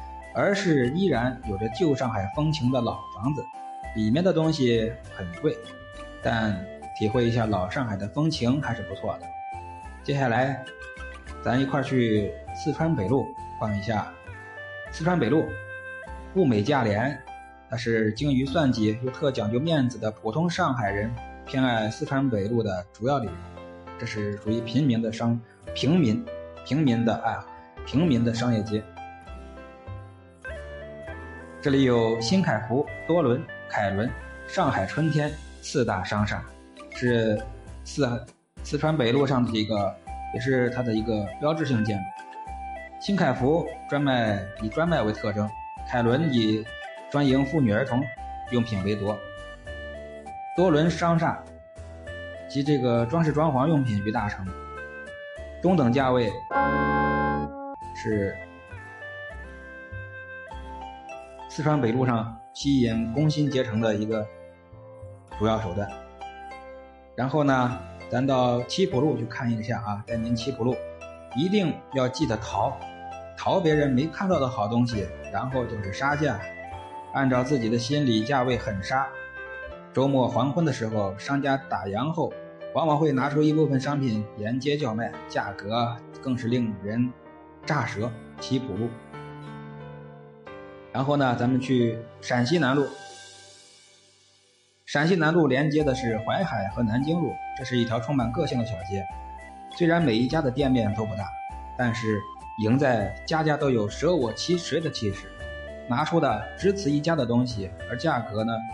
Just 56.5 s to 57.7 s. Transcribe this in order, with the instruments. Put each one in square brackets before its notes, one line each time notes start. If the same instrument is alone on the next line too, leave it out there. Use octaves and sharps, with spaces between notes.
[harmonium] D2 G#5 [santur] C#4 F5 [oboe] C5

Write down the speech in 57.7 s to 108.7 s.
是四川北路上吸引工薪阶层的一个主要手段。然后呢，咱到七浦路去看一下啊，带您七浦路，一定要记得淘，淘别人没看到的好东西，然后就是杀价，按照自己的心理价位狠杀。周末黄昏的时候，商家打烊后，往往会拿出一部分商品沿街叫卖，价格更是令人咋舌。七浦路，然后呢，咱们去陕西南路。陕西南路连接的是淮海和南京路，这是一条充满个性的小街。虽然每一家的店面都不大，但是赢在家家都有舍我其谁的气势，拿出的只此一家的东西，而价格呢，